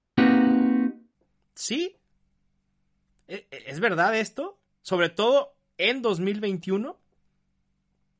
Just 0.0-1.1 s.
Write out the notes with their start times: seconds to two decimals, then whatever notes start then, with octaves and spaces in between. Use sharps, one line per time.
0.18 A#3 C4 D#4 F#4 G4 B4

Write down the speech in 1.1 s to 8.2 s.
Sí, ¿E-, e-, ¿Es verdad esto? Sobre todo en 2021.